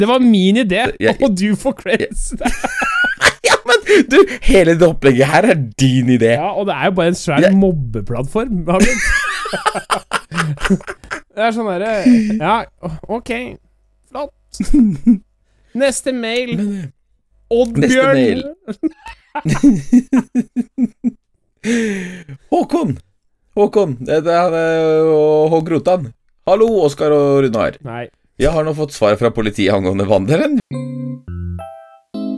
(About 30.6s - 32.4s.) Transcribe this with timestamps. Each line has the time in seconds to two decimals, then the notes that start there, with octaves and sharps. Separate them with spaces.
30.71 C#3 B3 C5
31.28 F2
31.59 E5 G5
32.14 G#3 C4 D#4 E5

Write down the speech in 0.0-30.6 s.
Det var min idé, og du får creds. Ja, men du, hele det opplegget her er din idé. Ja, og det er jo bare en svær ja. mobbeplattform. Det er sånn derre Ja, ok. Flott. Neste mail. Oddbjørn. Håkon! Håkon, det er uh, H. Hallo, Oskar og Runar. Nei. Jeg har nå fått svar fra politiet angående vandelen.